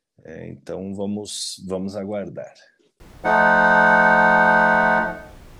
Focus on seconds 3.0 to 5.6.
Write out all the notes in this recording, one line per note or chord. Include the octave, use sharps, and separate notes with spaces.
F3 A3 D#4 F#5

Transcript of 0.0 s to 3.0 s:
É, então vamos, vamos aguardar.